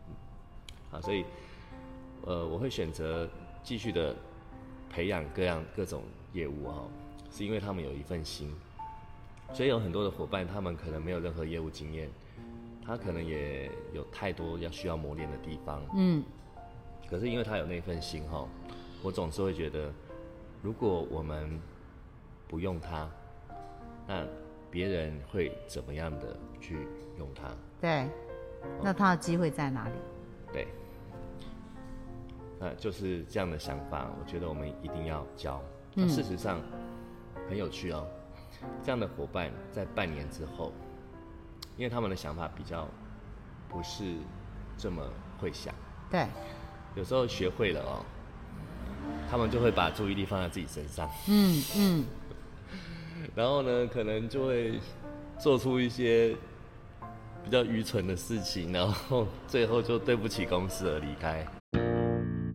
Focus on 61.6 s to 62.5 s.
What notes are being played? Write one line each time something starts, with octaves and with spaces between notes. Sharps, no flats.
A#1 F2 A#2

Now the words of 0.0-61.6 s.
好，所以呃，我会选择继续的培养各样各种业务哈、是因为他们有一份心，所以有很多的伙伴，他们可能没有任何业务经验，他可能也有太多要需要磨练的地方，嗯，可是因为他有那份心哈、我总是会觉得，如果我们不用他，那别人会怎么样的去用它？对，那他的机会在哪里？对，那就是这样的想法，我觉得我们一定要教。那事实上很有趣哦，这样的伙伴在半年之后，因为他们的想法比较不是这么会想，对有时候学会了哦，他们就会把注意力放在自己身上，嗯嗯，然后呢，可能就会做出一些比较愚蠢的事情，然后最后就对不起公司而离开。